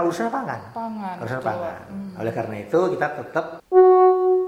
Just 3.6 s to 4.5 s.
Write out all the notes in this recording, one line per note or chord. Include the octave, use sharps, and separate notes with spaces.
F#4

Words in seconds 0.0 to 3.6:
urusan pangan? Pangan, Urusan betul. pangan. Hmm. Oleh karena itu kita tetap